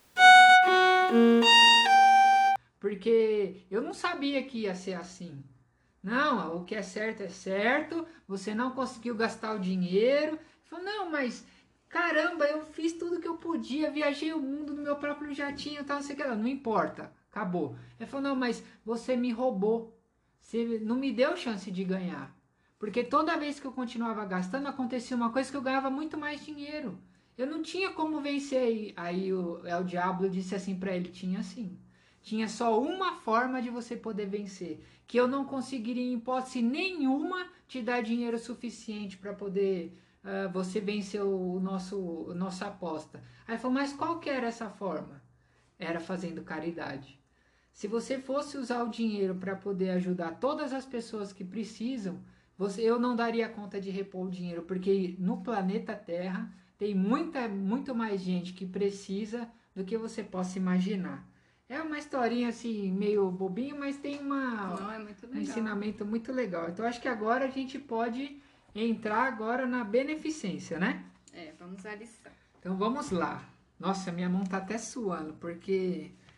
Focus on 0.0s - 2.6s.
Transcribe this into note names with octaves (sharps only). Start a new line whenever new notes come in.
F#5
F#4
A#3
A#5
G5